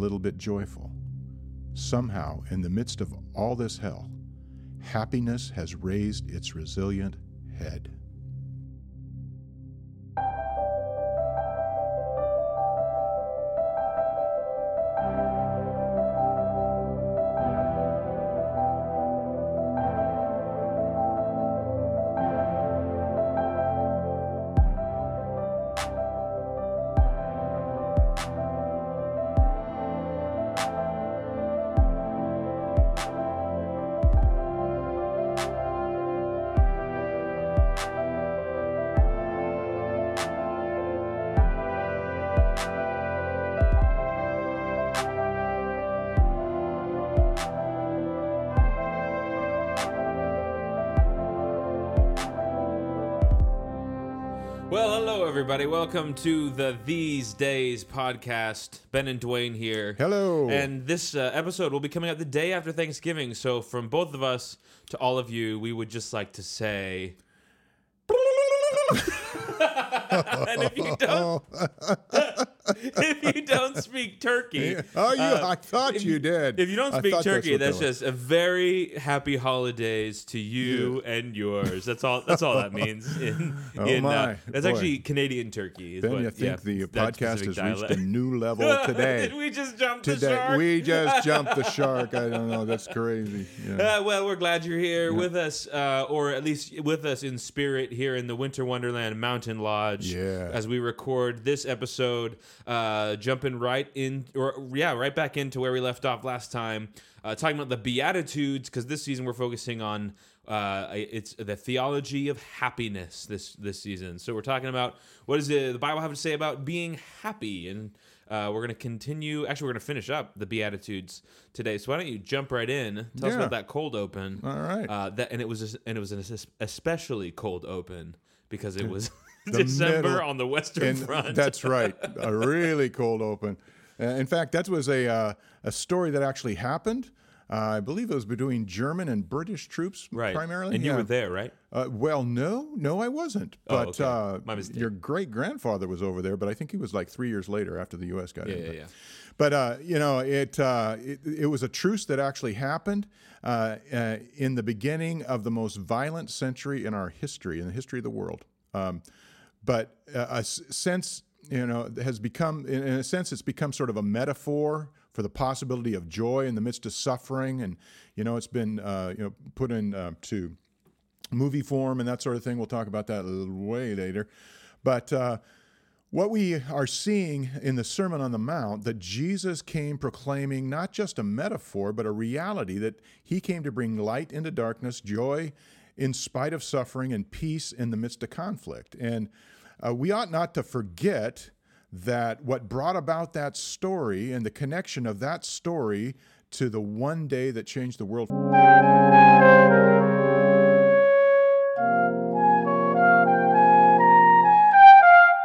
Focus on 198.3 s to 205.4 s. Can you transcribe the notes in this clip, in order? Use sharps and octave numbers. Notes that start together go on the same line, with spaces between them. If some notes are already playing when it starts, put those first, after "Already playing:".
Already playing: C#3 G3 C4
G5
G#5
G#5
C5
A#4
C#5
C3 F3 A#3 F5
G#5
C#5
F5
G5
G#5
A#5
G#5
G5
F5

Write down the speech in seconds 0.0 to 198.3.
little bit joyful. Somehow, in the midst of all this hell, happiness has raised its resilient head. Well, hello everybody. Welcome to the These Days podcast. Ben and Dwayne here. Hello. And this uh, episode will be coming out the day after Thanksgiving. So, from both of us to all of you, we would just like to say. and if you don't, if you don't speak turkey, Oh, you! uh, I thought you did. If you don't speak thought that's turkey, that's, just a very happy holidays to you and yours. That's all. That's all that means. In, Oh in, my, uh, that's boy. actually Canadian turkey. Is Ben, what, I think yeah, the podcast has reached a new level today. Did we just jump the today, shark? we just jumped the shark. I don't know. That's crazy. Yeah. Uh, well, we're glad you're here with us, uh, or at least with us in spirit here in the Winter Wonderland Mountain Lodge. Yeah. As we record this episode uh, jumping right in, or yeah, right back into where we left off last time, uh, talking about the Beatitudes, because this season we're focusing on uh, it's the theology of happiness this this season. So we're talking about what does the, the Bible have to say about being happy, and uh, we're going to continue. Actually, we're going to finish up the Beatitudes today. So why don't you jump right in? Tell us about that cold open. All right. Uh, that and it was and it was an especially cold open because it was December middle- on the Western Front. that's right, a really cold open. Uh, in fact, that was a uh, a story that actually happened. Uh, I believe it was between German and British troops right. primarily. And you Yeah. were there, right? Uh, well, no, no, I wasn't. Oh, But okay. uh, My mistake. your great grandfather was over there, but I think he was like three years later after the U.S. got Yeah, in. yeah, But- yeah. But uh, you know, it, uh, it it was a truce that actually happened uh, uh, in the beginning of the most violent century in our history, in the history of the world. Um, but uh, a sense, you know, has become, in, a sense, it's become sort of a metaphor for the possibility of joy in the midst of suffering, and you know, it's been uh, you know put in uh, to movie form and that sort of thing. We'll talk about that a little way later. But uh, what we are seeing in the Sermon on the Mount, that Jesus came proclaiming not just a metaphor, but a reality that he came to bring light into darkness, joy in spite of suffering, and peace in the midst of conflict. And uh, we ought not to forget that what brought about that story and the connection of that story to the one day that changed the world